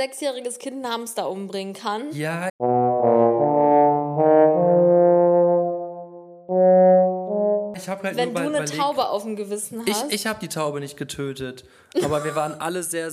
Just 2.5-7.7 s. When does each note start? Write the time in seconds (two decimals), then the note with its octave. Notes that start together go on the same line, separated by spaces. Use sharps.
2.61 B2
3.01 A#2
3.39 D3
4.17 D#3
4.56 F3
6.50 F#3
7.27 G#3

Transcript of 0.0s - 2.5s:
sechsjähriges Kind einen Hamster umbringen kann. Ja,